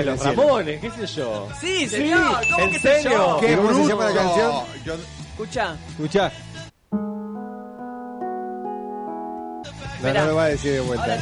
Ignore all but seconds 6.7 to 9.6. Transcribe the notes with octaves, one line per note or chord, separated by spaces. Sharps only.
G#3 A4
B3
B3
F#4
G#4
E4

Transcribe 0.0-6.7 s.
Los cielo. Ramones, qué sé yo. Sí, señor. ¿Cómo ¿en que sé serio? yo? ¿Qué? ¿Cómo se bruto. llama la canción? Yo- Escucha, Escuchá.